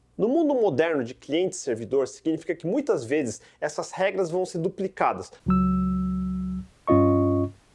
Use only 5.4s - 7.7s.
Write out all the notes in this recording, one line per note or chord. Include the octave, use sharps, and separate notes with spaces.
C#2 F#3 E6
G2 C#4 F4 D#5 C#6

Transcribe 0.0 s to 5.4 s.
No mundo moderno de cliente e servidor, significa que muitas vezes essas regras vão ser duplicadas.